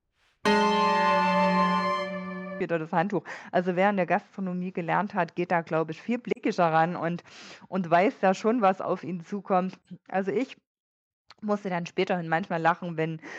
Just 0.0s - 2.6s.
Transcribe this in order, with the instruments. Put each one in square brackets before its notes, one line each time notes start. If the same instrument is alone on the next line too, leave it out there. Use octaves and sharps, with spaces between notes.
[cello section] F#3 D5 [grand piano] G#3 [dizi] A5 [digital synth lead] C6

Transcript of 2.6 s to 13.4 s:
wieder das Handtuch. Also wer in der Gastronomie gelernt hat, geht da, glaube ich, viel blickischer ran und, und weiß da schon, was auf ihn zukommt. Also ich musste dann späterhin manchmal lachen, wenn,